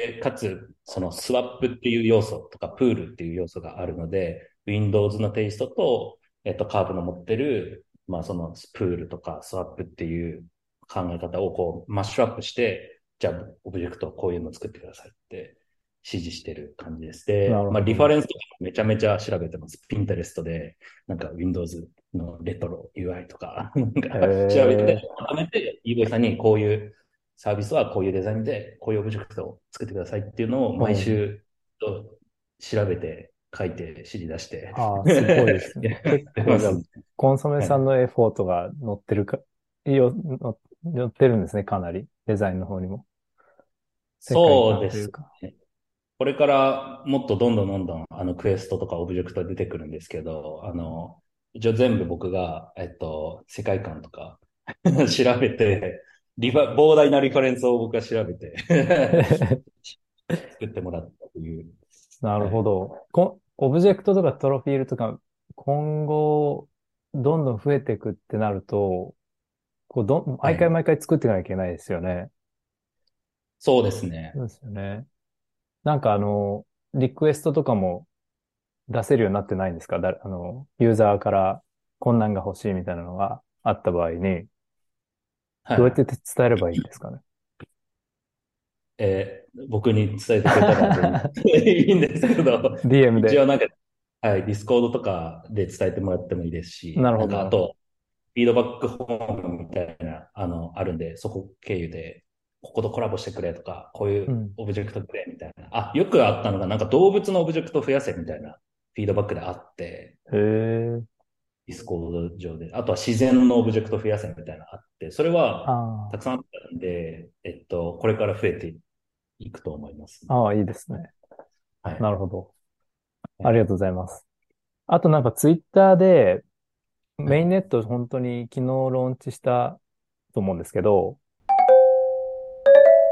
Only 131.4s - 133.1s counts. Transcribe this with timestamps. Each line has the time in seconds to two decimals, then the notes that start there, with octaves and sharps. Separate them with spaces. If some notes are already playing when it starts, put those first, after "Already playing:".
131.49 G5
131.59 F#5
131.69 C5
132.66 C#5
132.75 D5
132.85 E5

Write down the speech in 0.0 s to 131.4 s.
かつ、そのスワップっていう要素とかプールっていう要素があるので、Windows のテイストと、えっと、カーブの持ってる、まあそのプールとかスワップっていう 考え方をこうマッシュアップして、じゃあオブジェクトこういうの作ってくださいって指示してる感じです。で、まあリファレンスとかめちゃめちゃ調べてます。ピンタレストで、なんか Windows のレトロ UI とか、なんか 調べて、まとめて、e ボイさんにこういう サービスはこういうデザインで、こういうオブジェクトを作ってくださいっていうのを毎週と調べて、書いて、指示出して。ああ、すごいですね。コンソメさんのエフォートが乗ってるか、よ、の乗ってるんですね、かなり。デザインの方にも。そうです世界観というか。これからもっとどんどんどんどんあのクエストとかオブジェクト出てくるんですけど、あの、一応全部僕が、えっと、世界観とか調べて、リファ、膨大なリファレンスを僕が調べて作ってもらったという。なるほど。こオブジェクトとかトロフィールとか、今後、どんどん増えていくってなると、こうどん、毎回毎回作っていかなきゃいけないですよね。そうですね。そうですよね。なんかあの、リクエストとかも出せるようになってないんですか？だ、あの、ユーザーからこんなんが欲しいみたいなのがあった場合に、はいどうやって伝えればいいんですかね？えー僕に伝えてくれたらいいんですけど、 DM で。一応なんか、はい、 Discord とかで伝えてもらってもいいですし、なるほどんかあと、フィードバックフォームみたいな、あの、あるんで、そこ経由で、こことコラボしてくれとか、こういううんオブジェクトくれみたいな。あ、よくあったのが、なんか動物のオブジェクト増やせみたいなフィードバックであって、へえ。Discord 上で。あとは自然のオブジェクト増やせみたいなのあって、それはあたくさんあったんで、えっと、これから増えていくと思います。あ、ああ、いいですね。はい。なるほど。ありがとうございます。あとなんかツイッターで、メインネット本当に昨日ローンチしたと思うんですけど、